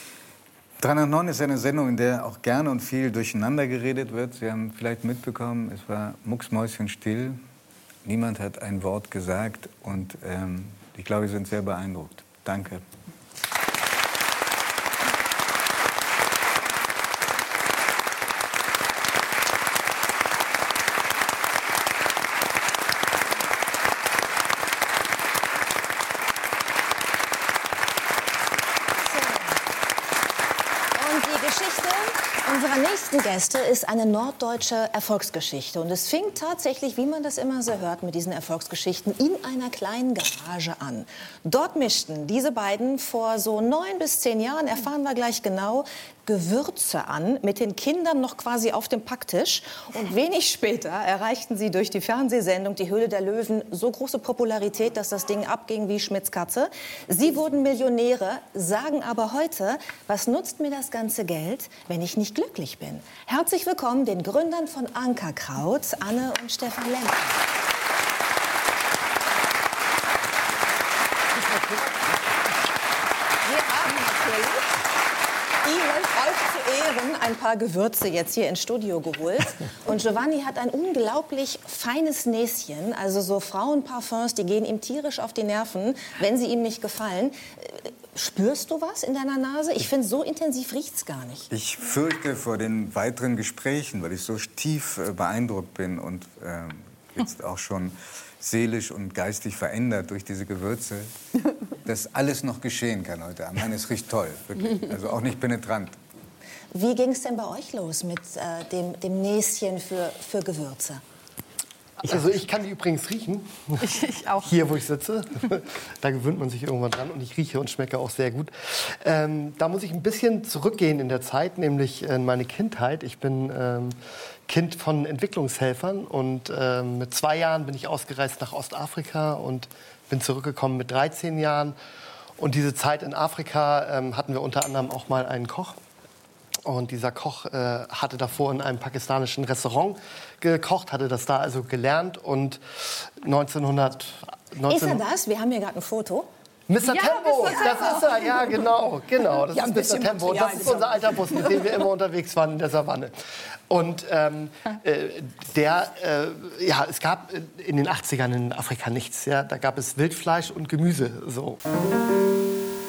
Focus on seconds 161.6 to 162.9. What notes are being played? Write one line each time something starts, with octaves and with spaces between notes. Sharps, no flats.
D#3
F3
G3
A#3
G3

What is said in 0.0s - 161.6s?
309 ist eine Sendung, in der auch gerne und viel durcheinander geredet wird. Sie haben vielleicht mitbekommen, es war mucksmäuschenstill. Niemand hat ein Wort gesagt und ähm, ich glaube, Sie sind sehr beeindruckt. Danke. Gäste ist eine norddeutsche Erfolgsgeschichte. Und es fing tatsächlich, wie man das immer so hört mit diesen Erfolgsgeschichten, in einer kleinen Garage an. Dort mischten diese beiden vor so neun bis zehn Jahren, erfahren wir gleich genau, Gewürze an, mit den Kindern noch quasi auf dem Packtisch. Und wenig später erreichten sie durch die Fernsehsendung Die Höhle der Löwen so große Popularität, dass das Ding abging wie Schmitz Katze. Sie wurden Millionäre, sagen aber heute, was nutzt mir das ganze Geld, wenn ich nicht glücklich bin? Herzlich willkommen den Gründern von Ankerkraut, Anne und Stefan Lenker. Wir haben natürlich Ihnen, euch zu Ehren, ein paar Gewürze jetzt hier ins Studio geholt. Und Giovanni hat ein unglaublich feines Näschen. Also so Frauenparfums, die gehen ihm tierisch auf die Nerven, wenn sie ihm nicht gefallen. Spürst du was in deiner Nase? Ich finde, so intensiv riecht's gar nicht. Ich fürchte vor den weiteren Gesprächen, weil ich so tief äh, beeindruckt bin und äh, jetzt auch schon seelisch und geistig verändert durch diese Gewürze, dass alles noch geschehen kann heute Abend. Nein, es riecht toll, wirklich. Also auch nicht penetrant. Wie ging's denn bei euch los mit äh, dem, dem Näschen für, für Gewürze? Also ich kann die übrigens riechen. Ich, ich auch. Hier, wo ich sitze. da gewöhnt man sich irgendwann dran und ich rieche und schmecke auch sehr gut. Ähm, da muss ich ein bisschen zurückgehen in der Zeit, nämlich in meine Kindheit. Ich bin ähm, Kind von Entwicklungshelfern und ähm, mit zwei Jahren bin ich ausgereist nach Ostafrika und bin zurückgekommen mit 13 Jahren. Und diese Zeit in Afrika ähm, hatten wir unter anderem auch mal einen Koch. Und dieser Koch äh, hatte davor in einem pakistanischen Restaurant gekocht, hatte das da also gelernt und 1900... Ist er 19 das? Wir haben hier gerade ein Foto. Mr. Ja, Tempo, Mr. Tempo. das ist er, ja genau, genau, das Ja, ist Mr. Tempo. Material Das ist unser alter Bus, mit dem wir immer unterwegs waren in der Savanne. Und ähm, äh, der, äh, ja, es gab in den 80ern in Afrika nichts. Ja, da gab es Wildfleisch und Gemüse so.